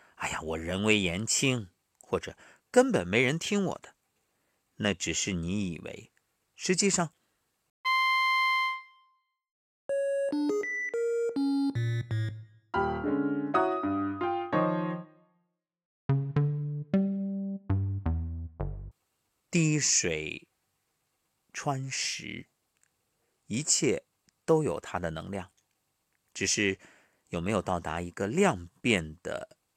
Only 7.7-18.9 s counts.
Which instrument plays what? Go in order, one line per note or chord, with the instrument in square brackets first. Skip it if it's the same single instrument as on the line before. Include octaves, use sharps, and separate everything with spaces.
[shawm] C6
[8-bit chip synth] C#5
D4
G#4
B6
A#4
C#4
A#2
A2
[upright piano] D#1 G4 B5 F6
D3 G#3 C#4
E4 F#4 C#5 F#5 A#5 D#6
G2
F4 G5
D#3 F3 C5 C#5 D#5
[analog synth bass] C#3
D3
G3
G2
E2
G1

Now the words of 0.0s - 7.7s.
：“哎呀，我人微言轻，或者根本没人听我的。”那只是你以为，实际上